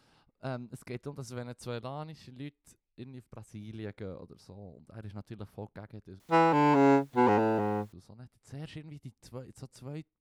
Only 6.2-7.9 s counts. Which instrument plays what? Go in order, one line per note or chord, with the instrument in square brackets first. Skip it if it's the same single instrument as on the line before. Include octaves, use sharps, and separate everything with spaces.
[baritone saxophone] E3
D3
C#3
B2
G#2
A2
G#2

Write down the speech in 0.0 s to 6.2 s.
ähm, es geht darum, dass venezolanische Leute irgendwie auf Brasilien gehen oder so. Und er ist natürlich voll gegen das.